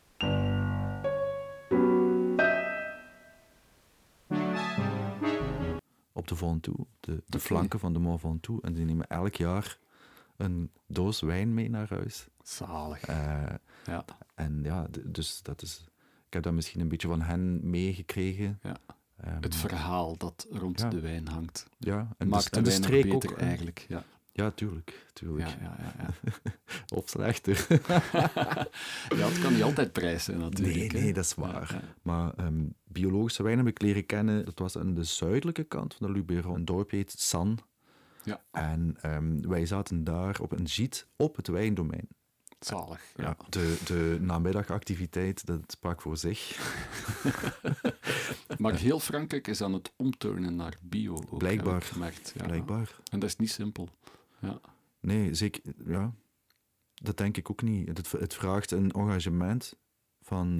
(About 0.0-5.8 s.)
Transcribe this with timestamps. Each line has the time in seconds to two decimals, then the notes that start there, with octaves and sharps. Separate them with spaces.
0.21 G1 F7
1.04 C#5
1.71 F#3 B3 C#4 G4
2.39 D#5 E5 G6 D#7
4.30 D3 F#3 A3 D4
4.52 E5 G#5 A5 D#6 A6
4.77 G#2 C3 G3
5.21 D4 D#4 G#4 C#5 E5
5.39 G#1 C3
5.57 E2 C#4